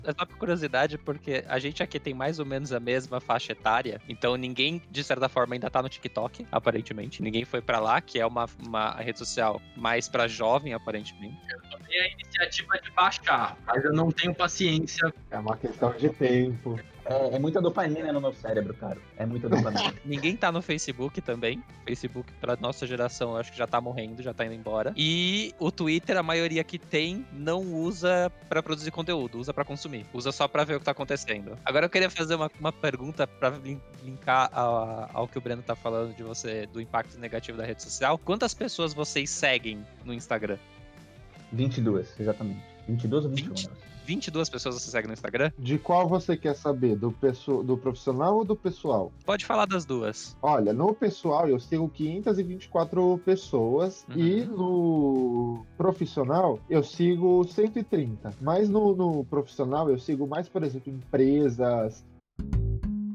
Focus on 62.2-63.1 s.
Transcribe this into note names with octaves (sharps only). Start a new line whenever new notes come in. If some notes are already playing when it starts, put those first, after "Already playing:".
C#2
A1
G#3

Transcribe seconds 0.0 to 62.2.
É só por curiosidade, porque a gente aqui tem mais ou menos a mesma faixa etária, então ninguém, de certa forma, ainda tá no TikTok, aparentemente. Ninguém foi para lá, que é uma, uma rede social mais para jovem, aparentemente. Eu tomei a iniciativa de baixar, mas eu não tenho paciência. É uma questão de tempo. É, é, muita dopamina no meu cérebro, cara. É muita dopamina. Ninguém tá no Facebook também. Facebook, pra nossa geração, eu acho que já tá morrendo, já tá indo embora. E o Twitter, a maioria que tem, não usa para produzir conteúdo, usa para consumir. Usa só para ver o que tá acontecendo. Agora eu queria fazer uma, uma pergunta para linkar ao, ao que o Breno tá falando de você, do impacto negativo da rede social. Quantas pessoas vocês seguem no Instagram? 22, exatamente. 22 ou 21? 20. né? 22 pessoas você segue no Instagram? De qual você quer saber? Do, do profissional ou do pessoal? Pode falar das duas. Olha, no pessoal eu sigo 524 pessoas Uhum. e no profissional eu sigo 130. Mas no, no profissional eu sigo mais, por exemplo, empresas,